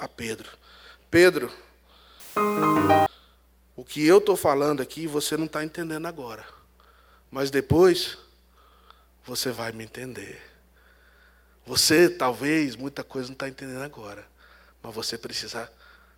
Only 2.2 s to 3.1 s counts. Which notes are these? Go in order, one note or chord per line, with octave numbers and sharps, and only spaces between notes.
G#3 C6 D#6
D#3
C6 D#6
G2
D#5 G5